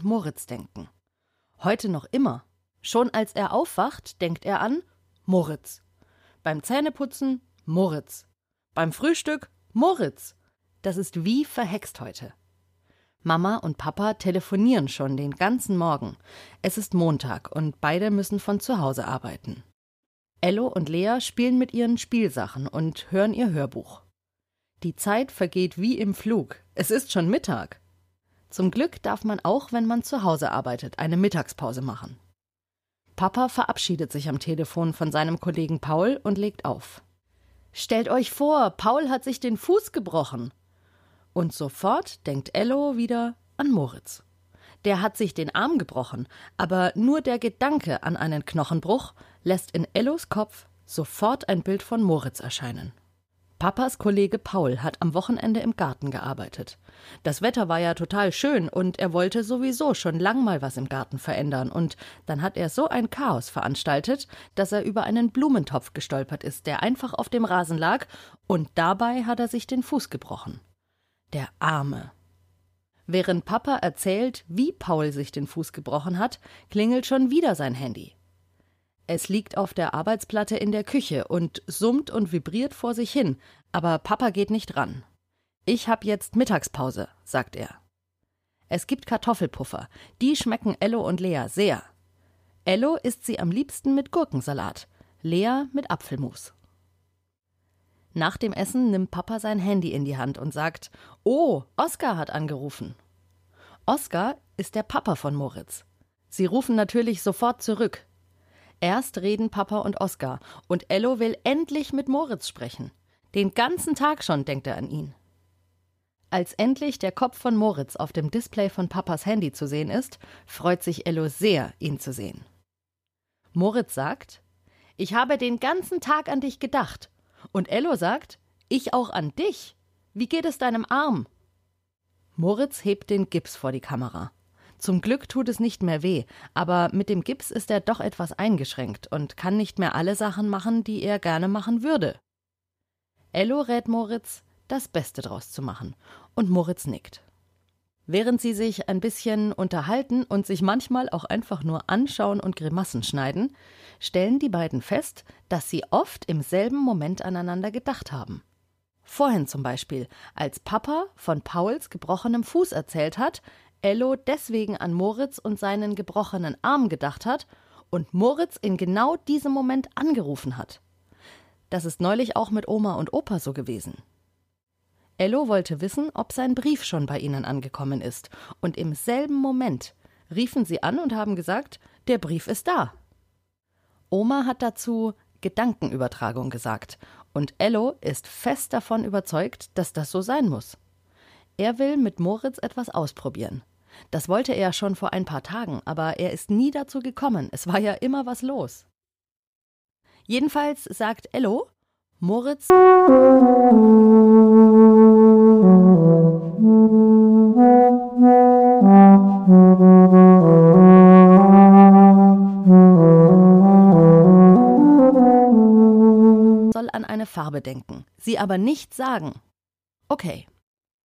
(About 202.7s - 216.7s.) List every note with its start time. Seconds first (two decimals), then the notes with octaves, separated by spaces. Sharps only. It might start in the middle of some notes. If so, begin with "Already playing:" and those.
Already playing: F#4
203.08 C4
203.40 B3
203.71 A3
205.62 F#3
205.94 E3
206.58 A3
206.89 A3
207.54 B3
208.17 B3
208.81 G3
209.44 F#3
209.77 F#3
210.09 F#3
210.40 E3
210.73 F#3
211.37 G3
212.63 F#3
212.95 E3
213.28 F#3
213.60 G3
213.92 E3
214.23 F#3
214.55 B3
214.77 D4
214.98 C4
215.13 C4
215.18 B3
215.51 A3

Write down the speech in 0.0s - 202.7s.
Moritz denken. Heute noch immer. Schon als er aufwacht, denkt er an Moritz. Beim Zähneputzen Moritz. Beim Frühstück Moritz. Das ist wie verhext heute. Mama und Papa telefonieren schon den ganzen Morgen. Es ist Montag und beide müssen von zu Hause arbeiten. Ello und Lea spielen mit ihren Spielsachen und hören ihr Hörbuch. Die Zeit vergeht wie im Flug. Es ist schon Mittag. Zum Glück darf man auch, wenn man zu Hause arbeitet, eine Mittagspause machen. Papa verabschiedet sich am Telefon von seinem Kollegen Paul und legt auf. Stellt euch vor, Paul hat sich den Fuß gebrochen. Und sofort denkt Ello wieder an Moritz. Der hat sich den Arm gebrochen, aber nur der Gedanke an einen Knochenbruch lässt in Ellos Kopf sofort ein Bild von Moritz erscheinen. Papas Kollege Paul hat am Wochenende im Garten gearbeitet. Das Wetter war ja total schön und er wollte sowieso schon lang mal was im Garten verändern und dann hat er so ein Chaos veranstaltet, dass er über einen Blumentopf gestolpert ist, der einfach auf dem Rasen lag und dabei hat er sich den Fuß gebrochen. Der Arme. Während Papa erzählt, wie Paul sich den Fuß gebrochen hat, klingelt schon wieder sein Handy. Es liegt auf der Arbeitsplatte in der Küche und summt und vibriert vor sich hin, aber Papa geht nicht ran. Ich hab jetzt Mittagspause, sagt er. Es gibt Kartoffelpuffer, die schmecken Ello und Lea sehr. Ello isst sie am liebsten mit Gurkensalat, Lea mit Apfelmus. Nach dem Essen nimmt Papa sein Handy in die Hand und sagt: Oh, Oskar hat angerufen. Oskar ist der Papa von Moritz. Sie rufen natürlich sofort zurück. Erst reden Papa und Oskar und Ello will endlich mit Moritz sprechen. Den ganzen Tag schon denkt er an ihn. Als endlich der Kopf von Moritz auf dem Display von Papas Handy zu sehen ist, freut sich Ello sehr, ihn zu sehen. Moritz sagt: Ich habe den ganzen Tag an dich gedacht und Ello sagt, ich auch an dich. Wie geht es deinem Arm? Moritz hebt den Gips vor die Kamera. Zum Glück tut es nicht mehr weh, aber mit dem Gips ist er doch etwas eingeschränkt und kann nicht mehr alle Sachen machen, die er gerne machen würde. Ello rät Moritz, das Beste draus zu machen, und Moritz nickt. Während sie sich ein bisschen unterhalten und sich manchmal auch einfach nur anschauen und Grimassen schneiden, stellen die beiden fest, dass sie oft im selben Moment aneinander gedacht haben. Vorhin zum Beispiel, als Papa von Pauls gebrochenem Fuß erzählt hat, Ello deswegen an Moritz und seinen gebrochenen Arm gedacht hat und Moritz in genau diesem Moment angerufen hat. Das ist neulich auch mit Oma und Opa so gewesen. Ello wollte wissen, ob sein Brief schon bei ihnen angekommen ist, und im selben Moment riefen sie an und haben gesagt, der Brief ist da. Oma hat dazu Gedankenübertragung gesagt, und Ello ist fest davon überzeugt, dass das so sein muss. Er will mit Moritz etwas ausprobieren. Das wollte er schon vor ein paar Tagen, aber er ist nie dazu gekommen, es war ja immer was los. Jedenfalls sagt Ello, Moritz